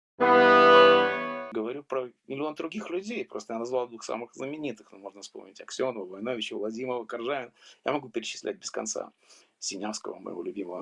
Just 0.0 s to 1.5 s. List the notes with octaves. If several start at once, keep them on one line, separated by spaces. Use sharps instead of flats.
G2 E3 B3
C#5